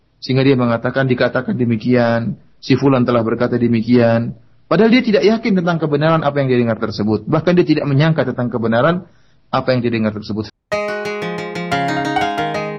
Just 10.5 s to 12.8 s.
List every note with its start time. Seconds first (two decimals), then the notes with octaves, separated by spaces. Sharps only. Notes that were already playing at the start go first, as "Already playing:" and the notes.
10.72 G#3 D#5
10.88 F#4
11.05 G#3
11.22 F3
11.38 F3
11.55 F3
11.71 C#3 F5
11.88 D#4
11.97 F5
12.05 D#4
12.16 F#5
12.21 G#3 F5
12.37 D#3 F5
12.54 G#3 D#5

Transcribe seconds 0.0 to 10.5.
sehingga dia mengatakan dikatakan demikian, si fulan telah berkata demikian, padahal dia tidak yakin tentang kebenaran apa yang dia dengar tersebut. Bahkan dia tidak menyangka tentang kebenaran apa yang dia dengar tersebut.